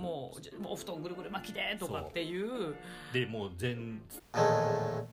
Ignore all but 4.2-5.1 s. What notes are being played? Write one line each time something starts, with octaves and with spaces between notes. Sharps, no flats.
A#1 E2 A2 D#3 G#3 A3